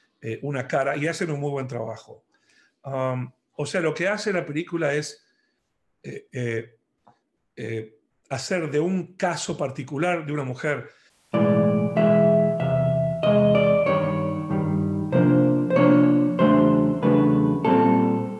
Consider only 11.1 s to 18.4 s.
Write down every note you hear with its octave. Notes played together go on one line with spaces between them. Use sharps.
B1 A2 E3 G#3 D5
B1 A2 E3 G#3 E5
E2 C3 E5
E2 C3 G#3 D#5
D5
G2 D#3 G3 C#5
G2 D#3 G3
C3 F3 A#3 D4 C5
C5
C3 F3 A#3 D4 C#5
E2 C#3 F#3 A3 D4 C5
E2 C#3 F#3 A3 D4 B4
A#2 G3 C4 A4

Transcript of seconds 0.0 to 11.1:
eh, una cara y hacen un muy buen trabajo. O sea, lo que hace la película es eh, eh, hacer de un caso particular de una mujer